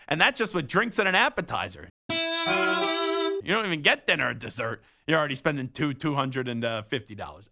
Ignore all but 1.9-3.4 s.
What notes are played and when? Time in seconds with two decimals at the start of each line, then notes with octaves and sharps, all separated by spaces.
2.10 E4
2.46 F#3 F4
2.81 G4